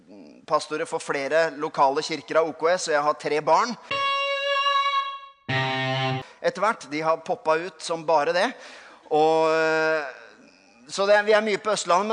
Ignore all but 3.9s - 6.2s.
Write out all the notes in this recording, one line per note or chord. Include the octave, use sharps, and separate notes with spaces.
C#5
C3